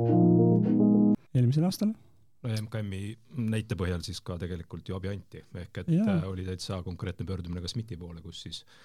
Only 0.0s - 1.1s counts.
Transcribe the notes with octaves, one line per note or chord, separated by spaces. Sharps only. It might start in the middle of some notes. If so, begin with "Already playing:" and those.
Already playing: A#2
F3 A#3 D#4
A#2
F3 A#3 D#4
G#3
B3 D#4
G#3
B3 D#4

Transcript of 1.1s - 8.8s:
eelmisel aastal. no MKM-i näite põhjal siis ka tegelikult ju abi anti, ehk et ja. Äh, oli täitsa konkreetne pöördumine ka SMIT-i poole, kus siis